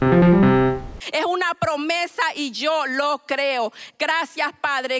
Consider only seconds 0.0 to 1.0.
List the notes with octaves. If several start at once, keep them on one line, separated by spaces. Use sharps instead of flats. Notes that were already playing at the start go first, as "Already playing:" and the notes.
C3
F3
F3
G3
C3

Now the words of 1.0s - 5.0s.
Es una promesa y yo lo creo. Gracias, Padre.